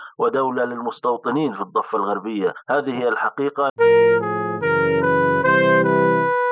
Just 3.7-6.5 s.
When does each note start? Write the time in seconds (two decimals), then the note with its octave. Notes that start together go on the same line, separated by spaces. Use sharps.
3.79 A2 F3 A#4
4.20 G#4
4.61 F#2 C#3 E3 A#4
5.02 B4
5.43 C3 E3 G3 C5
5.84 B4